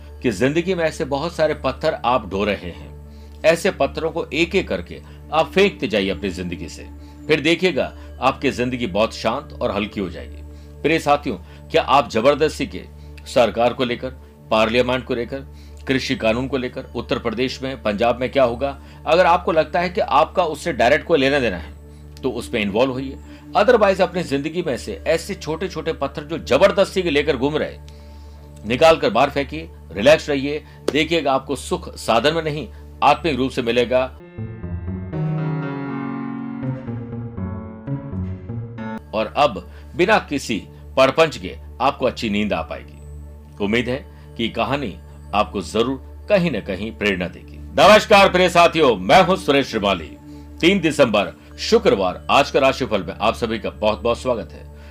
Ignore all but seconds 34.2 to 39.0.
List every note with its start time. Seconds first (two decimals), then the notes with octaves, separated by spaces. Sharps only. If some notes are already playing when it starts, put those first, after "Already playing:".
Already playing: F3
34.38 A2
34.63 F2
34.87 F#2
35.13 D#3 F#3
35.38 C#3
35.62 C#3
35.88 A#2
36.63 C3
36.87 A#2
37.12 A#2
37.37 F#2 A2
37.87 C#3
38.12 F#2
38.49 A#2
38.78 A2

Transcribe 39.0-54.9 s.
और अब बिना किसी परपंच के आपको अच्छी नींद आ पाएगी। उम्मीद है कि कहानी आपको ज़रूर कहीं न कहीं प्रेरणा देगी। नमस्कार, प्रिय साथियों, मैं हूँ सुरेश श्रीमाली। तीन दिसंबर, शुक्रवार, आज का राशिफल में आप सभी का बहुत बहुत स्वागत है।